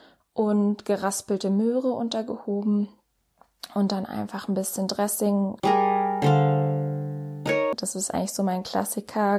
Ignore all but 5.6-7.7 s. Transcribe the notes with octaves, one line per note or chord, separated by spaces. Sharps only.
G3 G#4 A#4
D3 C5 F5
D#4 A#4 C#5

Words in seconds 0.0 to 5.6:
und geraspelte Möhre untergehoben und dann einfach ein bisschen Dressing.